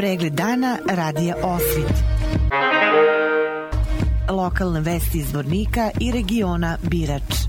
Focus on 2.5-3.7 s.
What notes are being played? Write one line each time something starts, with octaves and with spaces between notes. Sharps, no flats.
C#3
C4
D#4
G#3
D#3